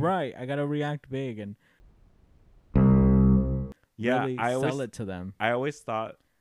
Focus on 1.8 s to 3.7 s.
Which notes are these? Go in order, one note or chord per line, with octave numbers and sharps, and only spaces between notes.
C2